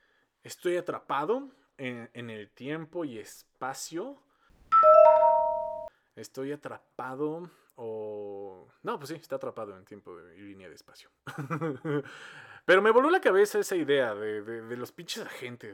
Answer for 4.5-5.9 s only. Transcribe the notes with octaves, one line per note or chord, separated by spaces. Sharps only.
E6
D#5
E5
A#5
A#5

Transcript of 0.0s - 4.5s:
Estoy atrapado en, en el tiempo y espacio.